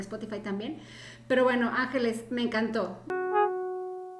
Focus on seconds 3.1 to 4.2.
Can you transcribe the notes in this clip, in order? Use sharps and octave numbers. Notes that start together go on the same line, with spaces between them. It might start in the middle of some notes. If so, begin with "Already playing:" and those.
Already playing: F#4
G#4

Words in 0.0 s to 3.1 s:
Spotify también. Pero bueno, Ángeles, me encantó.